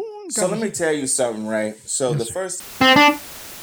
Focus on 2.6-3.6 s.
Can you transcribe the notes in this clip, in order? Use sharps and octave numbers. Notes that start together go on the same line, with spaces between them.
C4
D4